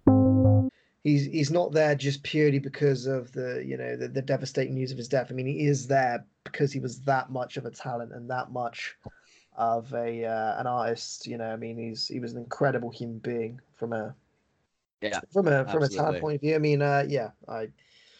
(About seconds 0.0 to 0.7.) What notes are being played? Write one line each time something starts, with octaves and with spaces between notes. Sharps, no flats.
G#2 C4
G#2
G#2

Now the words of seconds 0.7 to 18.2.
he's he's not there just purely because of the you know the, the devastating news of his death i mean he is there because he was that much of a talent and that much of a uh, an artist. You know, I mean, he's he was an incredible human being from a yeah from a from absolutely. a talent point of view. I mean, uh, yeah, I,